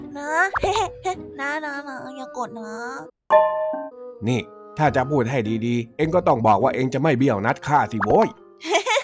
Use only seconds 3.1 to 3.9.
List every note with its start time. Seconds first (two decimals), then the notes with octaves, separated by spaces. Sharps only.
3.30 D#5 A5 C6
3.73 C#4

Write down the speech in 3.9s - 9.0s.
นี่ถ้าจะพูดให้ดีๆ เองก็ต้องบอกว่าเองจะไม่เบี้ยวนัดข้าสิโว้ย